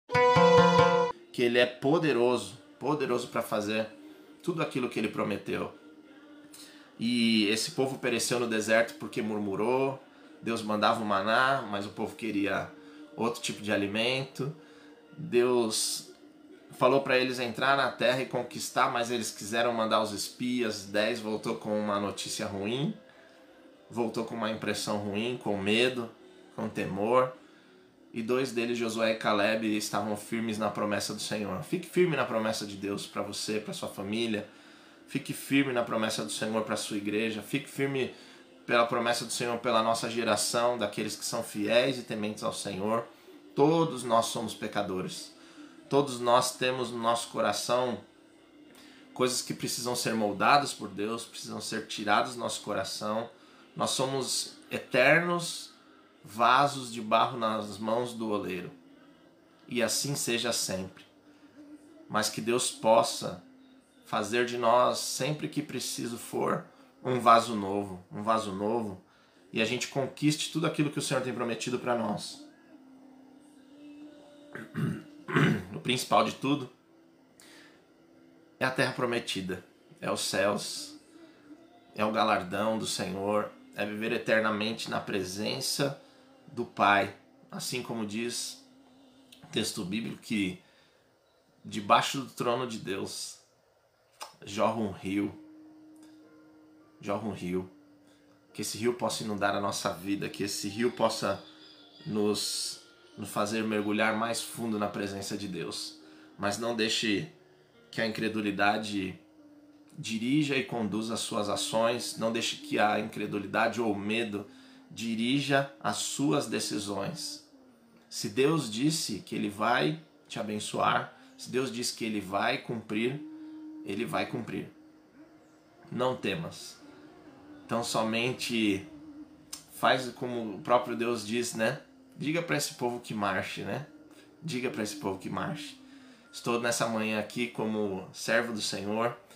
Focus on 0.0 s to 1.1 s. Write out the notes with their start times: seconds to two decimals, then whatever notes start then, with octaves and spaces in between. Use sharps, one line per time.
0.14 B3 B4
0.36 F3
0.57 F3
0.78 F3